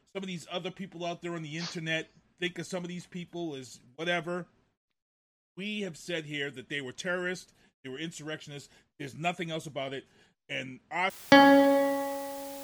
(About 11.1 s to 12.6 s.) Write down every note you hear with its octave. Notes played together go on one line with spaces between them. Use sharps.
C#4